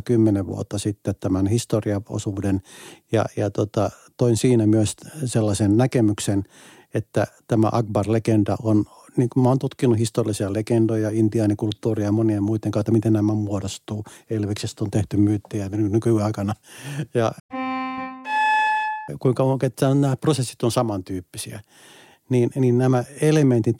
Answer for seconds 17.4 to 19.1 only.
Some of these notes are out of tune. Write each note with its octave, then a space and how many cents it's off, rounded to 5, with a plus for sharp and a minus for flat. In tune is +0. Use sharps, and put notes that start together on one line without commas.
C4 -10
A5 -35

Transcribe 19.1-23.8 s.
kuinka että nämä prosessit on samantyyppisiä. Niin, niin nämä elementit